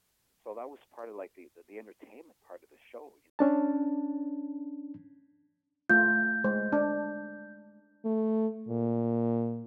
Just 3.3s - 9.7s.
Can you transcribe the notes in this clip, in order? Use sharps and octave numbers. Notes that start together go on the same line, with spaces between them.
C#4 D4 A5
A3 F4 G6
G#3 C5
D4
A3
A#2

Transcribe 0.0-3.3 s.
So that was part of like the, the the entertainment part of the show, you